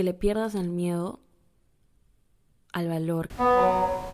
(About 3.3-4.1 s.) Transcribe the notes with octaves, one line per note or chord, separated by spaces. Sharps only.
B3
F#3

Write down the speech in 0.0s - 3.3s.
le pierdas el miedo al valor